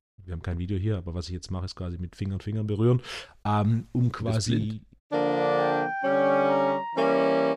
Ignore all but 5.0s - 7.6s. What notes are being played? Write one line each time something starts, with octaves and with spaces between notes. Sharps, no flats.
D3 F3 A#3 D4
G5
D3 G3 C#4
A#5
E3 G3 A#3 C#4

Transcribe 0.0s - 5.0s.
wir haben kein Video hier, aber was ich jetzt mache, ist quasi mit Fingern Fingern berühren, ähm, um quasi